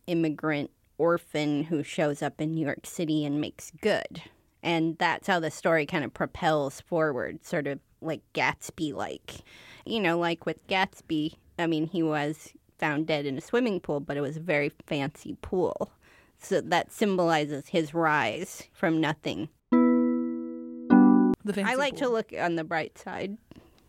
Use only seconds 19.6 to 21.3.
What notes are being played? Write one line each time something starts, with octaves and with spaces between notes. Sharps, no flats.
B3 E4 B4
G3 B3 D4 F#4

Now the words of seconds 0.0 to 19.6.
immigrant orphan who shows up in New York City and makes good. And that's how the story kind of propels forward, sort of like Gatsby like. You know, like with Gatsby, I mean, he was found dead in a swimming pool, but it was a very fancy pool. So that symbolizes his rise from nothing.